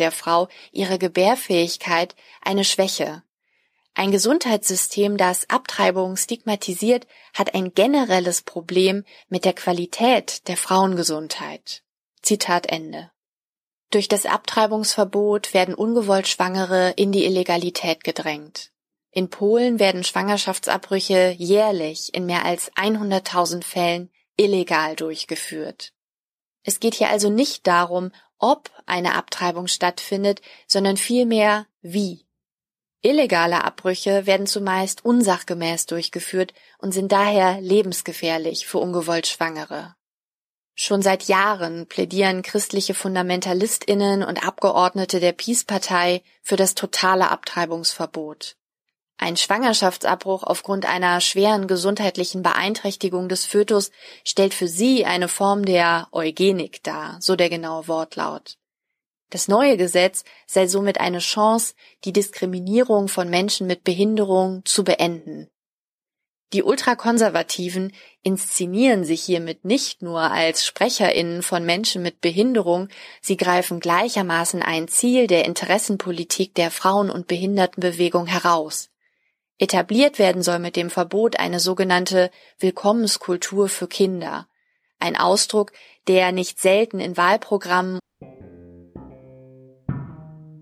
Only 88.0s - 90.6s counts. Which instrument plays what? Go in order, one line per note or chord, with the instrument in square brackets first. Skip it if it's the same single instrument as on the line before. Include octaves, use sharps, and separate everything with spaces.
[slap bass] C3
F2
C2
C3
C3 D#3 A3 A#3
D#3